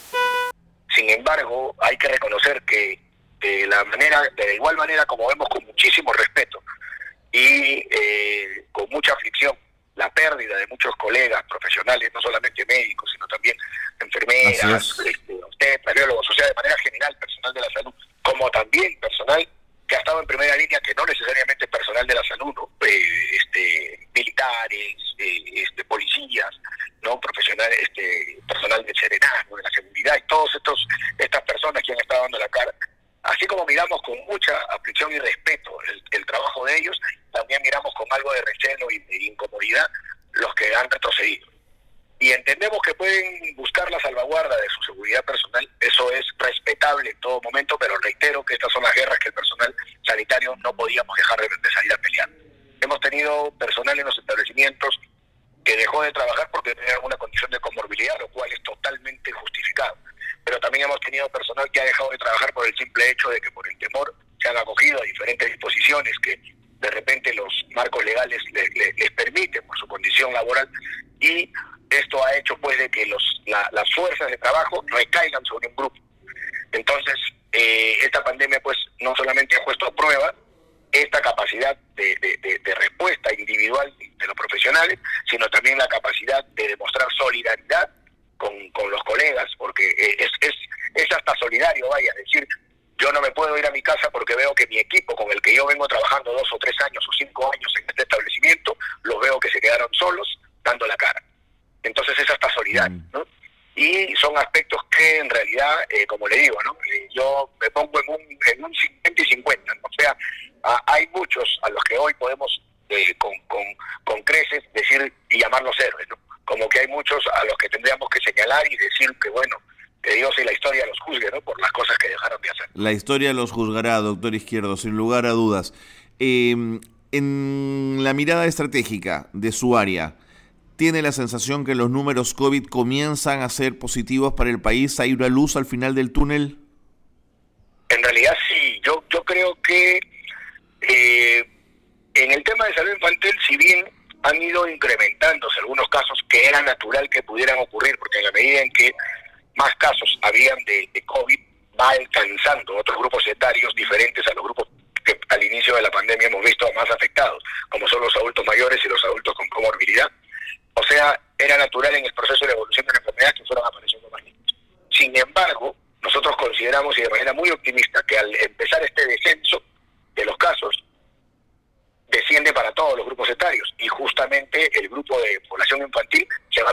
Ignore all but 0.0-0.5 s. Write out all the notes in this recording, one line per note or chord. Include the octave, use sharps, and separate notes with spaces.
B4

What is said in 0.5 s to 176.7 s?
Sin embargo, hay que reconocer que de la manera, de igual manera como vemos con muchísimo respeto y eh, con mucha aflicción la pérdida de muchos colegas profesionales, no solamente médicos, sino también enfermeras, este, usted, o sea, de manera general, personal de la salud, como también personal que ha estado en primera línea, que no necesariamente personal de la salud, eh, este, militares, eh, este, policías, no profesionales, este, personal de serenazgo, de la seguridad y todas estas personas que han estado dando la cara. Así como miramos con mucha aflicción y respeto el, trabajo de ellos, también miramos con algo de recelo y de incomodidad los que han retrocedido y entendemos que pueden buscar la salvaguarda de su seguridad personal, eso es respetable en todo momento, pero reitero que estas son las guerras que el personal sanitario no podíamos dejar de, salir a pelear. Hemos tenido personal en los establecimientos que dejó de trabajar porque tenía alguna condición de comorbilidad, lo cual es totalmente justificado. Pero también hemos tenido personal que ha dejado de trabajar por el simple hecho de que por el temor se han acogido a diferentes disposiciones que de repente los marcos legales les permiten por su condición y esto ha hecho pues de que los, las fuerzas de trabajo recaigan sobre un grupo. Entonces, eh, esta pandemia pues no solamente ha puesto a prueba esta capacidad de, respuesta individual de los profesionales, sino también la capacidad de demostrar solidaridad con, los colegas, porque eh, es, es, es hasta solidario, vaya, decir, yo no me puedo ir a mi casa porque veo que mi equipo con el que yo vengo trabajando dos o tres años o cinco años en este establecimiento, los veo que se quedaron solos dando la cara. Entonces es hasta solidario, mm. ¿no? Y son aspectos que en realidad, eh, como le digo, ¿no? Eh, yo me pongo en un, en un 50 y 50, o sea, hay muchos a los que hoy podemos eh, con, con, con creces decir y llamarlos héroes, ¿no? Como que hay muchos a los que tendríamos que señalar y decir que, bueno, que Dios y la historia los juzgue, ¿no? Por las cosas que dejaron de hacer. La historia los juzgará, doctor Izquierdo, sin lugar a dudas. en la mirada estratégica de su área, tiene la sensación que los números COVID comienzan a ser positivos para el país? ¿Hay una luz al final del túnel? En realidad sí, yo, yo creo que eh, en el tema de salud infantil, si bien han ido incrementándose algunos casos que era natural que pudieran ocurrir, porque en la medida en que más casos habían de, de COVID, va alcanzando otros grupos etarios diferentes a los grupos que al inicio de la pandemia hemos visto más afectados, como son los adultos mayores y los adultos con comorbilidad O sea, era natural en el proceso de evolución de la enfermedad que fueron apareciendo más niños. Sin embargo, nosotros consideramos y de manera muy optimista que al empezar este descenso de los casos, desciende para todos los grupos etarios y justamente el grupo de población infantil se va